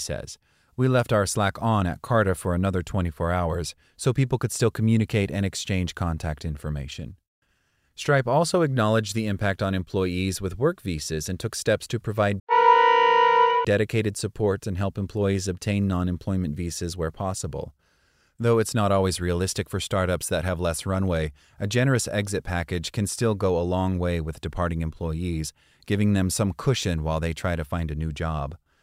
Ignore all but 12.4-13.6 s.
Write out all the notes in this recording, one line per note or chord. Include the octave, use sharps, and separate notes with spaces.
A#4 B4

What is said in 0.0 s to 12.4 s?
says. We left our Slack on at Carta for another 24 hours so people could still communicate and exchange contact information. Stripe also acknowledged the impact on employees with work visas and took steps to provide